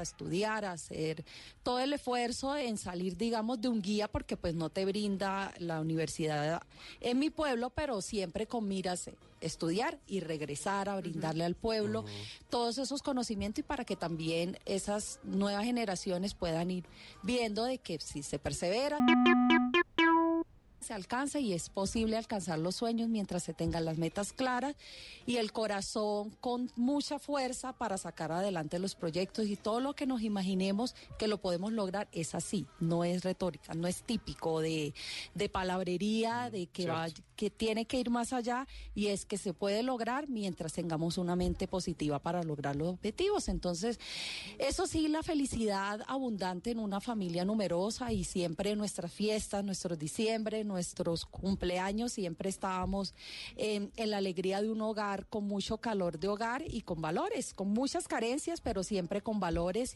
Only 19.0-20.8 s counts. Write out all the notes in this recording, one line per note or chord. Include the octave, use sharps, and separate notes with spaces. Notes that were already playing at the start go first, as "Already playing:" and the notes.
Already playing: B3
E4
F4
E4
F4
E4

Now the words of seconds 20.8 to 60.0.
se alcanza y es posible alcanzar los sueños mientras se tengan las metas claras y el corazón con mucha fuerza para sacar adelante los proyectos y todo lo que nos imaginemos que lo podemos lograr es así, no es retórica, no es típico de, de palabrería, de que, va, que tiene que ir más allá y es que se puede lograr mientras tengamos una mente positiva para lograr los objetivos. Entonces, eso sí, la felicidad abundante en una familia numerosa y siempre nuestras fiestas, nuestros diciembre, nuestros cumpleaños, siempre estábamos en, en la alegría de un hogar con mucho calor de hogar y con valores, con muchas carencias, pero siempre con valores